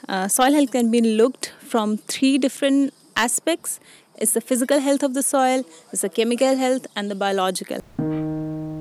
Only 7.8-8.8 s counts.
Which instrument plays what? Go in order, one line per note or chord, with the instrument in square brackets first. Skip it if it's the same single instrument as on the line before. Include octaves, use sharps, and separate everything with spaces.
[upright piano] D#3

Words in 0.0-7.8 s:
uh, soil health can be looked from three different aspects. It's the physical health of the soil, it's the chemical health, and the biological